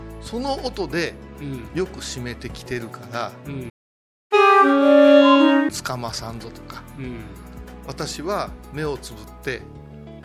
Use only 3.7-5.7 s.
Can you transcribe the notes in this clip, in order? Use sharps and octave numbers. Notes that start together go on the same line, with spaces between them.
G4 G#4
C#4
D5
C6
D#4